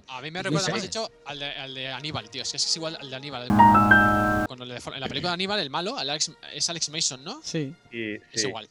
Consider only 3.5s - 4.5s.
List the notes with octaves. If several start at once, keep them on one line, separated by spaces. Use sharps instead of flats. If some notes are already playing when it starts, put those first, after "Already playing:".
Already playing: A#1 G#2 G#3
A#5
E6
G6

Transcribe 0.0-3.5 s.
A mí me No recuerda más hecho al de, al de Aníbal, tío. Es que es igual al de Aníbal.